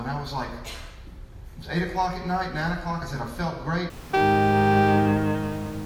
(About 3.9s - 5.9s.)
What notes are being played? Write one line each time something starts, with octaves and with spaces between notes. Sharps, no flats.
G#2 D#3 G4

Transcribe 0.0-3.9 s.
And I was like, it was 8 o'clock at night, 9 o'clock. I said, I felt great.